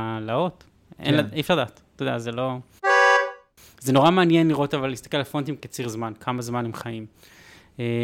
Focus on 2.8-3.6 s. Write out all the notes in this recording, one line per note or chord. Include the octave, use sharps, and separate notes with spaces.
G4 B4 C#5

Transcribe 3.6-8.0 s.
זה נורא מעניין לראות, אבל להסתכל על פונטים כציר זמן, כמה זמן הם חיים. אמ,